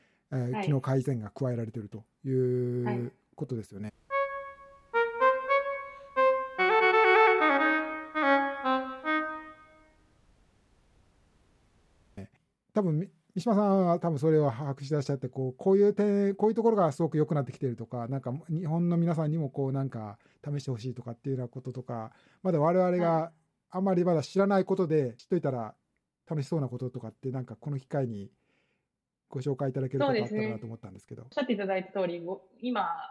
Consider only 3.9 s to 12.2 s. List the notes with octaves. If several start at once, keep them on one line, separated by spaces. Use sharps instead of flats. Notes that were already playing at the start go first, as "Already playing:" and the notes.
C#5
A#4
C5
C#5
C5
F#4
A4
F#4
A4
F#4
A4
F#4
D#4
C#4
D#4
D#4
C#4
C4
D#4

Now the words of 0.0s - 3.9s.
えー、機能改善が加えられているということですよね。